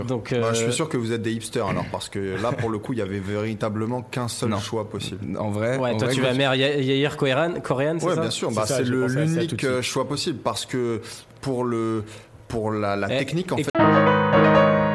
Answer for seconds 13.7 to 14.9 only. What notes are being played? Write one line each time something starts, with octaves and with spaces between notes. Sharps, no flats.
E4
G#2 D#3 D#4
C#5
B4
G#2 D#3 C#5
D#5
C#5